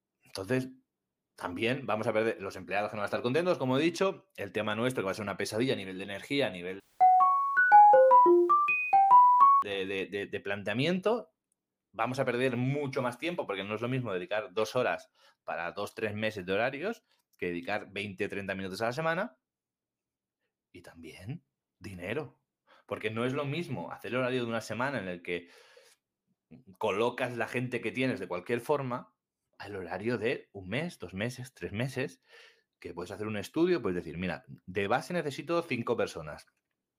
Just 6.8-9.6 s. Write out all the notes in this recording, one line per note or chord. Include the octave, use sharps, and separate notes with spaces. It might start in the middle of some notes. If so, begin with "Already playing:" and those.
F#5
C#6
F#6
G#5
C5
B5
F4
D6
D#7
G5
B5
C#6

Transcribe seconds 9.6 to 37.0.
de, de planteamiento, vamos a perder mucho más tiempo porque no es lo mismo dedicar dos horas para dos, tres meses de horarios que dedicar 20, 30 minutos a la semana. Y también dinero. Porque no es lo mismo hacer el horario de una semana en el que colocas la gente que tienes de cualquier forma al horario de un mes, dos meses, tres meses, que puedes hacer un estudio, puedes decir, mira, de base necesito cinco personas.